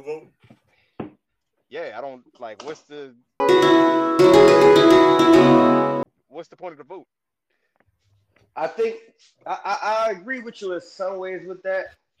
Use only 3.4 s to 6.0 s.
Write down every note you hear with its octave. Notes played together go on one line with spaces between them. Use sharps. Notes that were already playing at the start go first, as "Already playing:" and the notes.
Already playing: C#4 G#4 B4
F#4
E4
F#3 E4 F#4
G#4
B4
G#4
E4
F#4
E4
C#3 G#3 B3 E4 F#4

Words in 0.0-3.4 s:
no vote. yeah, I don't like what's the